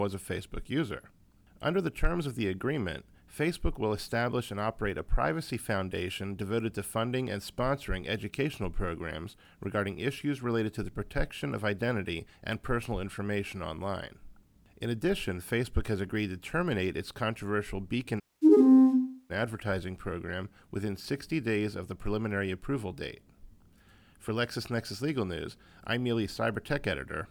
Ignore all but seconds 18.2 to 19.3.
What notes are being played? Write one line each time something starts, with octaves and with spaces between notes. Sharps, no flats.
D#4
G#4
C4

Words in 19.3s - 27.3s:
advertising program within 60 days of the preliminary approval date. For LexisNexis Legal News, I'm Neely cyber editor